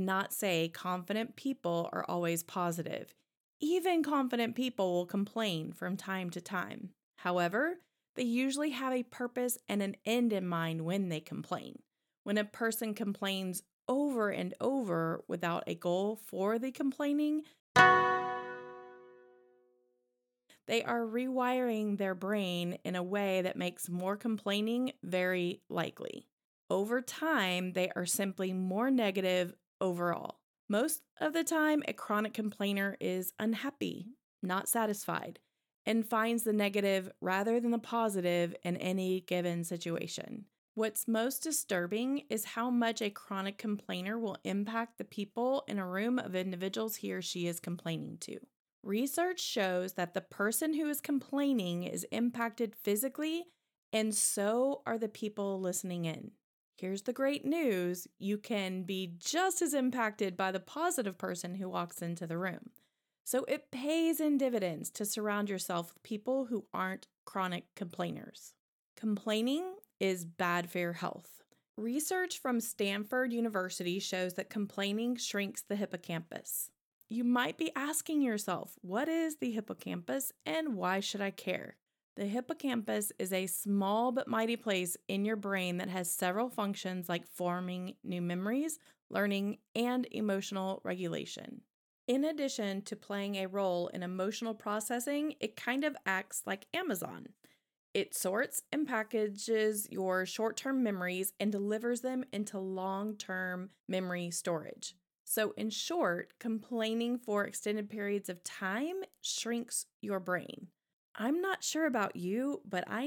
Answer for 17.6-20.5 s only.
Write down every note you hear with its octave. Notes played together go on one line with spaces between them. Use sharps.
B3 F#4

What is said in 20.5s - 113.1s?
they are rewiring their brain in a way that makes more complaining very likely. Over time, they are simply more negative overall. Most of the time, a chronic complainer is unhappy, not satisfied, and finds the negative rather than the positive in any given situation. What's most disturbing is how much a chronic complainer will impact the people in a room of individuals he or she is complaining to. Research shows that the person who is complaining is impacted physically, and so are the people listening in. Here's the great news you can be just as impacted by the positive person who walks into the room. So it pays in dividends to surround yourself with people who aren't chronic complainers. Complaining is bad for your health. Research from Stanford University shows that complaining shrinks the hippocampus. You might be asking yourself, what is the hippocampus and why should I care? The hippocampus is a small but mighty place in your brain that has several functions like forming new memories, learning, and emotional regulation. In addition to playing a role in emotional processing, it kind of acts like Amazon. It sorts and packages your short term memories and delivers them into long term memory storage. So, in short, complaining for extended periods of time shrinks your brain. I'm not sure about you, but I